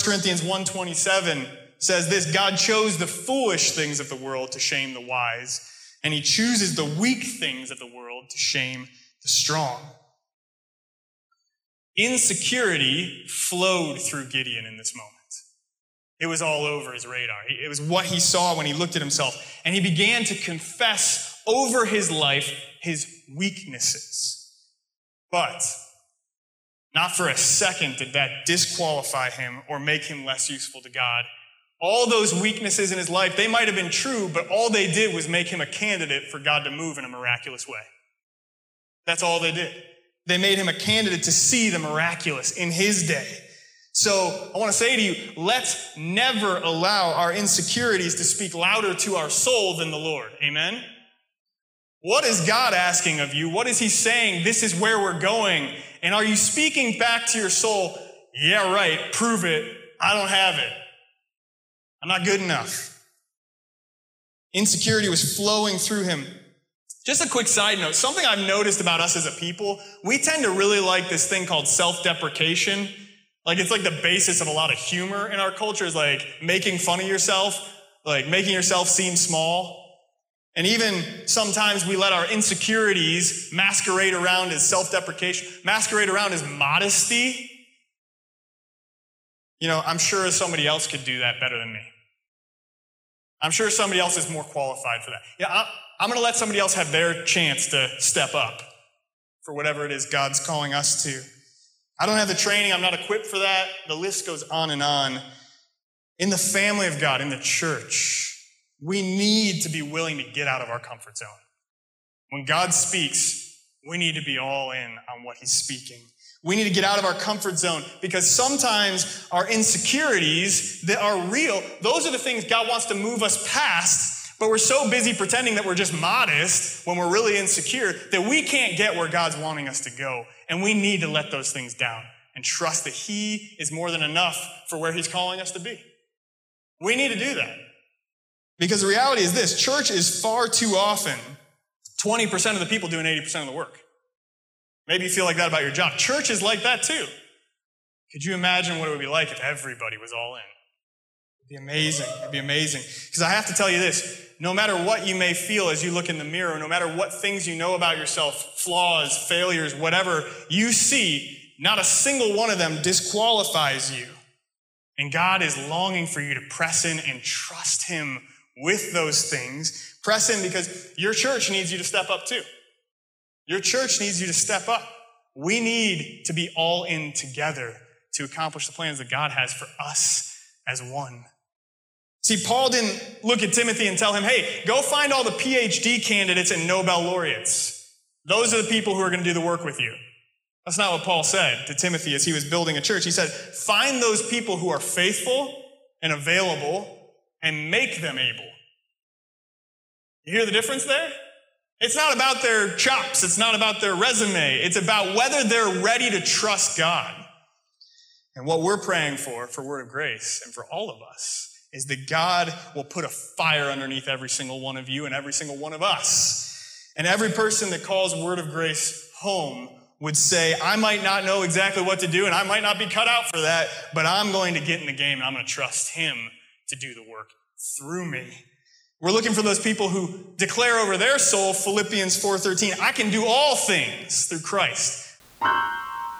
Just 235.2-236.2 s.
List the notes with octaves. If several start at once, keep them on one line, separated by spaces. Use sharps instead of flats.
A#5 C6 C#6 E6 F#6 G6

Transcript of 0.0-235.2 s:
Corinthians 1:27 says this, God chose the foolish things of the world to shame the wise, and he chooses the weak things of the world to shame the strong. Insecurity flowed through Gideon in this moment. It was all over his radar. It was what he saw when he looked at himself. And he began to confess over his life his weaknesses. But not for a second did that disqualify him or make him less useful to God. All those weaknesses in his life, they might have been true, but all they did was make him a candidate for God to move in a miraculous way. That's all they did. They made him a candidate to see the miraculous in his day. So I want to say to you, let's never allow our insecurities to speak louder to our soul than the Lord. Amen? What is God asking of you? What is He saying? This is where we're going. And are you speaking back to your soul? Yeah, right. Prove it. I don't have it. I'm not good enough. Insecurity was flowing through him. Just a quick side note. Something I've noticed about us as a people, we tend to really like this thing called self-deprecation. Like it's like the basis of a lot of humor in our culture is like making fun of yourself, like making yourself seem small. And even sometimes we let our insecurities masquerade around as self-deprecation, masquerade around as modesty. You know, I'm sure somebody else could do that better than me. I'm sure somebody else is more qualified for that. Yeah, I'm going to let somebody else have their chance to step up for whatever it is God's calling us to. I don't have the training. I'm not equipped for that. The list goes on and on. In the family of God, in the church, we need to be willing to get out of our comfort zone. When God speaks, we need to be all in on what he's speaking. We need to get out of our comfort zone because sometimes our insecurities that are real, those are the things God wants to move us past but we're so busy pretending that we're just modest when we're really insecure that we can't get where God's wanting us to go. And we need to let those things down and trust that He is more than enough for where He's calling us to be. We need to do that. Because the reality is this church is far too often 20% of the people doing 80% of the work. Maybe you feel like that about your job. Church is like that too. Could you imagine what it would be like if everybody was all in? It'd be amazing. It'd be amazing. Because I have to tell you this no matter what you may feel as you look in the mirror, no matter what things you know about yourself, flaws, failures, whatever you see, not a single one of them disqualifies you. And God is longing for you to press in and trust Him with those things. Press in because your church needs you to step up too. Your church needs you to step up. We need to be all in together to accomplish the plans that God has for us as one. See, Paul didn't look at Timothy and tell him, hey, go find all the PhD candidates and Nobel laureates. Those are the people who are going to do the work with you. That's not what Paul said to Timothy as he was building a church. He said, find those people who are faithful and available and make them able. You hear the difference there? It's not about their chops. It's not about their resume. It's about whether they're ready to trust God. And what we're praying for, for Word of Grace and for all of us, is that God will put a fire underneath every single one of you and every single one of us. And every person that calls Word of Grace home would say, I might not know exactly what to do and I might not be cut out for that, but I'm going to get in the game and I'm going to trust Him to do the work through me. We're looking for those people who declare over their soul, Philippians 4:13, I can do all things through Christ